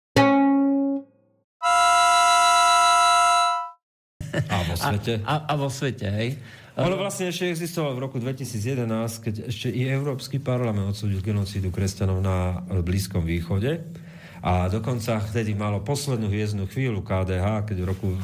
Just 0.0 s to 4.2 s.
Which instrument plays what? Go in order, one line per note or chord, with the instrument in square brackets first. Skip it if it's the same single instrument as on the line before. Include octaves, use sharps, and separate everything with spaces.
[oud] C#4
[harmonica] F5 B5 E6